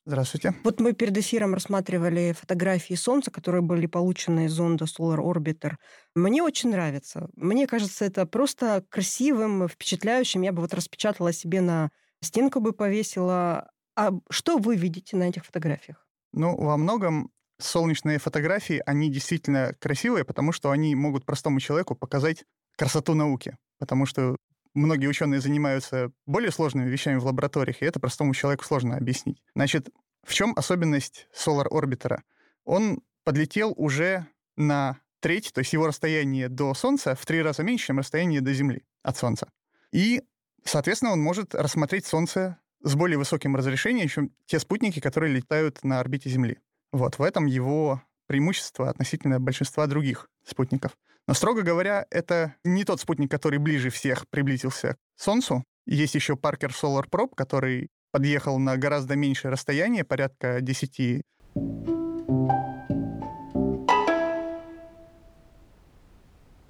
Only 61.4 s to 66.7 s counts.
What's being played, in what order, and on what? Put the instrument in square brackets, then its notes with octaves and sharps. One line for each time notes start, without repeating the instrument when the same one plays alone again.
[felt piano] A1
E4
C3
G5
A1
A5
C2
[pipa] G#4 A5 B5
E4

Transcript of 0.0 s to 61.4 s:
Здравствуйте. Вот мы перед эфиром рассматривали фотографии Солнца, которые были получены из зонда Solar Orbiter. Мне очень нравится. Мне кажется, это просто красивым, впечатляющим. Я бы вот распечатала себе на стенку бы повесила. А что вы видите на этих фотографиях? Ну, во многом солнечные фотографии, они действительно красивые, потому что они могут простому человеку показать красоту науки, потому что многие ученые занимаются более сложными вещами в лабораториях, и это простому человеку сложно объяснить. Значит, в чем особенность Solar Orbiter? Он подлетел уже на треть, то есть его расстояние до Солнца в три раза меньше, чем расстояние до Земли от Солнца. И, соответственно, он может рассмотреть Солнце с более высоким разрешением, чем те спутники, которые летают на орбите Земли. Вот в этом его преимущество относительно большинства других спутников. Но, строго говоря, это не тот спутник, который ближе всех приблизился к Солнцу. Есть еще Parker Solar Probe, который подъехал на гораздо меньшее расстояние, порядка 10